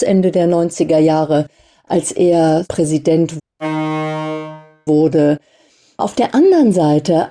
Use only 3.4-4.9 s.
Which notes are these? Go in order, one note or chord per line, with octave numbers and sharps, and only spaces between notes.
D#3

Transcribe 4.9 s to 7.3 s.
wurde. Auf der anderen Seite